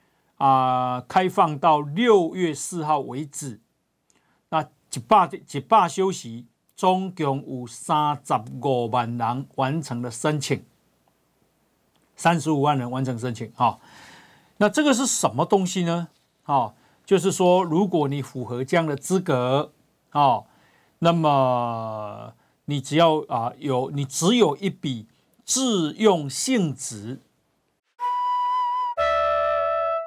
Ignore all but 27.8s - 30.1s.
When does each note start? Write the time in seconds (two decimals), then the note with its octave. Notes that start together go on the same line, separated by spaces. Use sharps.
28.00 B5
28.97 D5 E5